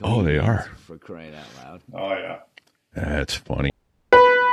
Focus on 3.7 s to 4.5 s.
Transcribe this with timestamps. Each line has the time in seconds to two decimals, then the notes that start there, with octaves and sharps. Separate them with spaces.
4.13 B4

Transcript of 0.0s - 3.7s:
Oh, they are. for crying out loud. Oh yeah. That's funny.